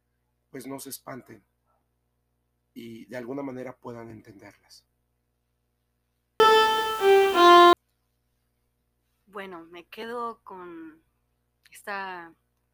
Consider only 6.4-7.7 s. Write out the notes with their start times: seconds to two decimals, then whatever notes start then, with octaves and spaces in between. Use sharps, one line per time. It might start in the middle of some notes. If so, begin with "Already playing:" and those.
Already playing: A4
7.00 G4
7.34 F4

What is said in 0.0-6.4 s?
pues no se espanten, y de alguna manera puedan entenderlas.